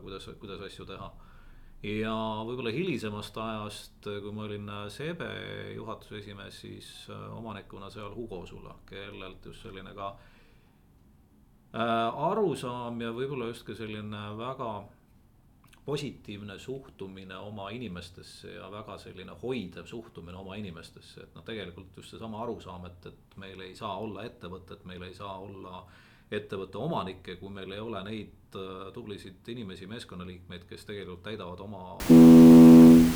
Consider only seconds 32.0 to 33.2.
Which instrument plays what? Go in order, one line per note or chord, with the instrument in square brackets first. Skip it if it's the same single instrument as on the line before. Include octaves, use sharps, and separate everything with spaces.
[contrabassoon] E2